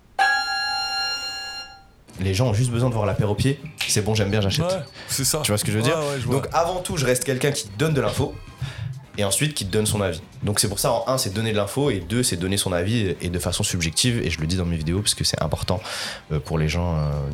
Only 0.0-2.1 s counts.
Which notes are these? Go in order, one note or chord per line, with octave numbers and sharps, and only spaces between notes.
G5 G#5 F6 G#6